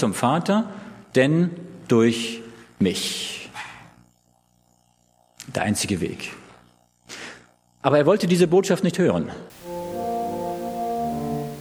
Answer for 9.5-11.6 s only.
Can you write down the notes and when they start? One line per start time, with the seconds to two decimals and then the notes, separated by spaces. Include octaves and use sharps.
9.60 F3
9.76 G2
9.91 A#3
10.08 G2
10.25 F3
10.40 A#3
10.57 A#3
10.73 A#3
10.89 D#2
11.04 D3
11.21 D#2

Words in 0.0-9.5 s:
zum Vater, denn durch mich. Der einzige Weg. Aber er wollte diese Botschaft nicht hören.